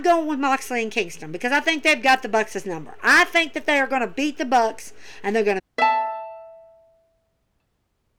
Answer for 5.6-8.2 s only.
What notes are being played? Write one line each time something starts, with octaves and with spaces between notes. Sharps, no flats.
E5 A5